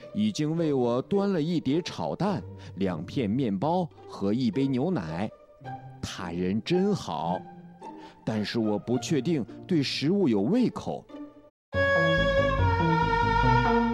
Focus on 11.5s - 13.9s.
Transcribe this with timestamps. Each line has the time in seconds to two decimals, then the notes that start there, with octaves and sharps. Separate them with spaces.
11.74 F#2 C#5
11.95 E3
12.17 G#1
12.38 G#1
12.59 F#2 A#4
12.80 E3
13.01 G#1
13.22 G#1
13.43 B2
13.65 A#3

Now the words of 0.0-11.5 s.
已经为我端了一碟炒蛋、两片面包和一杯牛奶，他人真好。但是我不确定对食物有胃口。